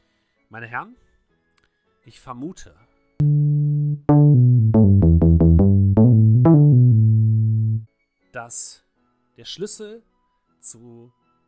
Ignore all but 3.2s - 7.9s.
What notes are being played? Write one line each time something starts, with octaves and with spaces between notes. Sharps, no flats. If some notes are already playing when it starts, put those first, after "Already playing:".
Already playing: D3
D3
B2
A2
A2
G2
E2
E2
E2
G2
A2
B2
A2
B2
E3
D3
B2
A2